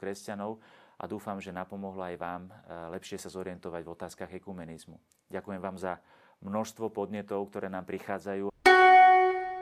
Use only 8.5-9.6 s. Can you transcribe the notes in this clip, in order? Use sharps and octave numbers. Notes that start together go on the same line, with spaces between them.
F#4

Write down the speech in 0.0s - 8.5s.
kresťanov a dúfam, že napomohlo aj vám eh, lepšie sa zorientovať v otázkach ekumenizmu. Ďakujem vám za množstvo podnetov, ktoré nám prichádzajú